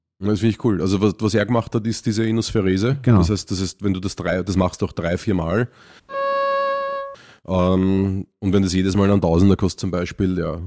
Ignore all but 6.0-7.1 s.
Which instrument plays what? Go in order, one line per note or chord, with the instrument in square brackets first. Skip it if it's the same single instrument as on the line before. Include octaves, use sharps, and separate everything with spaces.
[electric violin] C#5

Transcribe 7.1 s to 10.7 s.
Ähm, und wenn das jedes Mal ein Tausender kostet zum Beispiel, ja.